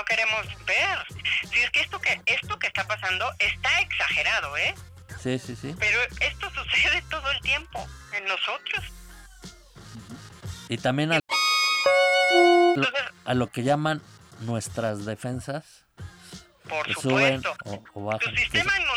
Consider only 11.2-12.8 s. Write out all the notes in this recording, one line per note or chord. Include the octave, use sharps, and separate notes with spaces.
C#6 D#6
C#5 F#5
F4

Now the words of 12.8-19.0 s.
lo, a lo que llaman nuestras defensas. Por supuesto. Tu sistema